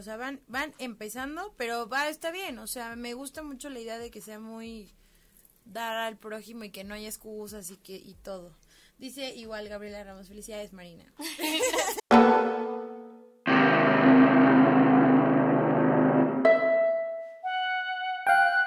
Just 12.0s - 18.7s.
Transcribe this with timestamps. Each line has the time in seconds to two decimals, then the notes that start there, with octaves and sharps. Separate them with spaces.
12.11 A#3 B3 A4
13.47 D#2 C3
16.45 E5
17.44 F#5
18.27 F5 G5 F#6